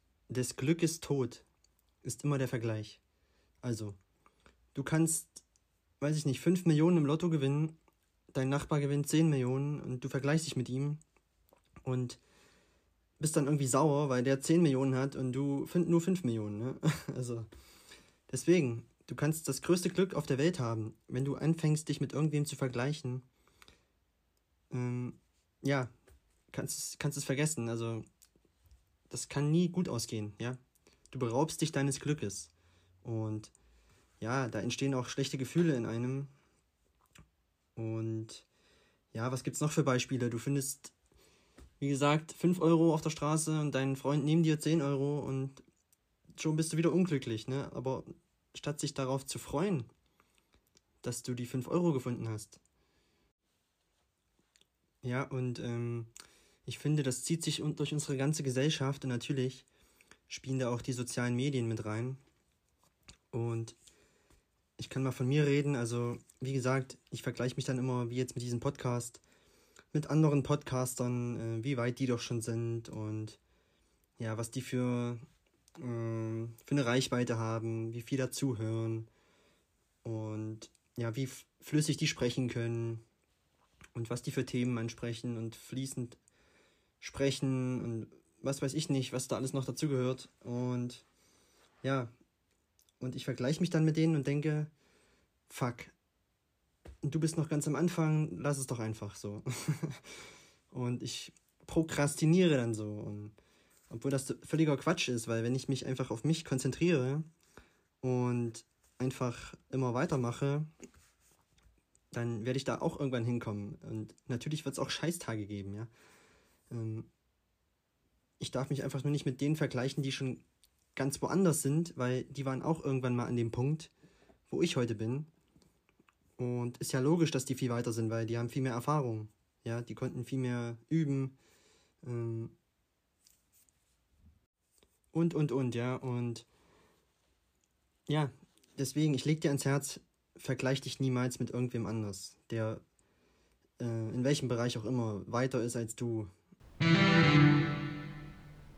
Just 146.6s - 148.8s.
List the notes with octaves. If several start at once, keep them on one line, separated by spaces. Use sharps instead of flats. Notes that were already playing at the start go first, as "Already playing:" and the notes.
E3
G3
E3
D3